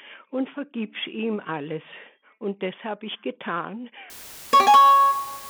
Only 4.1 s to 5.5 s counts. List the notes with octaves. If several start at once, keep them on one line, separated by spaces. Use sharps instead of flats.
C#5
G4
G#5
C#5